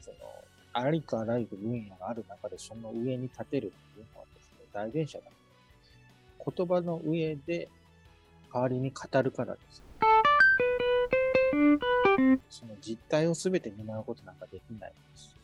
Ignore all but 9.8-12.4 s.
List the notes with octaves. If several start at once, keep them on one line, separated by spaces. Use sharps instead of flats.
A4
D5
G6
B4
B4
C5
C5
D4
B4
G4
C4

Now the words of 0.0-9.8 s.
その、ありとあらゆる分野がある中でその上に立てるっていうのはですね、代弁者だから。言葉の上で代わりに語るからです。